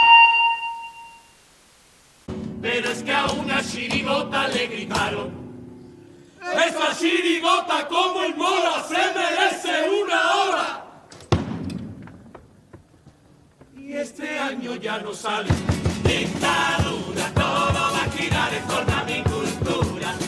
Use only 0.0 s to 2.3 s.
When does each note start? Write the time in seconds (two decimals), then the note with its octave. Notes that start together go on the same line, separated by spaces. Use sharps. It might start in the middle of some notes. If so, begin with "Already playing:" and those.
Already playing: A#5